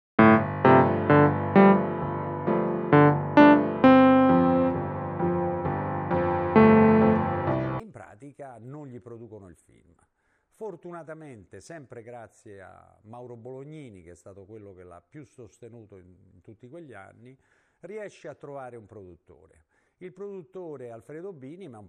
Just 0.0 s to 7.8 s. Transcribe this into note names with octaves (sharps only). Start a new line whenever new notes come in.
G1 A2
G2 C3 F3 A3
G1 D3
G2 F3 G3 A3
G1
G2 F3 A3
G1 D3
G2 F3 A3 D4
G1 C4
F2 F3
G1
F2 F3
G1
F2 F3
G1 A3
F2 F3
C2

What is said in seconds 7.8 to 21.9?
in pratica non gli producono il film. Fortunatamente, sempre grazie a Mauro Bolognini, che è stato quello che l'ha più sostenuto in, in tutti quegli anni, riesce a trovare un produttore. Il produttore Alfredo Bini, ma un